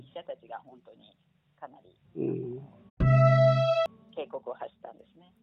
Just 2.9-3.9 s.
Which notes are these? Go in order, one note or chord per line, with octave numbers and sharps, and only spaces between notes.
C3 G#3 E5